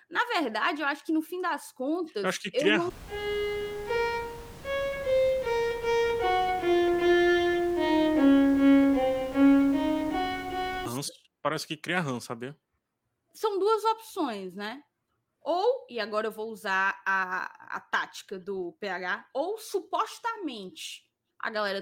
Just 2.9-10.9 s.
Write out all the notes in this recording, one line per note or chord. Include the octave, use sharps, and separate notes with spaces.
G#4
A#4
C#5
C5
A#4
A#4
F#4
F4
F4
D#4
C#4
C#4
C4
C#4
D#4
F#4
F#4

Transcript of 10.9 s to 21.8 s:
ranço. Parece que cria ranço, sabe? São duas opções, né? Ou, e agora eu vou usar a, a tática do PH, ou supostamente a galera